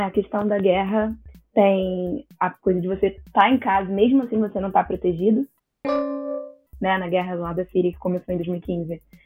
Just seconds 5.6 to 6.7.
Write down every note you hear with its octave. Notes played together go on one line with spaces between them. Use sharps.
C#4 C5 D5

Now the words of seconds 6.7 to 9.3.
né? Na guerra lá da Síria, que começou em 2015